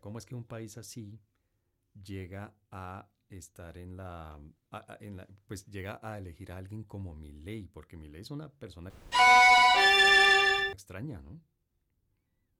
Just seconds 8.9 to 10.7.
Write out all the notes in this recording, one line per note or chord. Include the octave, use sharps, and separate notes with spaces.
F#5 B5
G4 A6